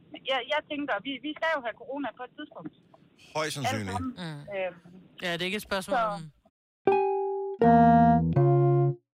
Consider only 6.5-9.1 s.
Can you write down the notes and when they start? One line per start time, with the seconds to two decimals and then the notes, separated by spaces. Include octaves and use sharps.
6.87 G4 G#5
7.62 E2 A#3 A#4
8.36 C#3 F4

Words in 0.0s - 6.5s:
jeg, jeg tænker, vi, vi skal jo have corona på et tidspunkt. Højst sandsynligt. Mm. Øh, Ja, det er ikke et spørgsmål Så- om,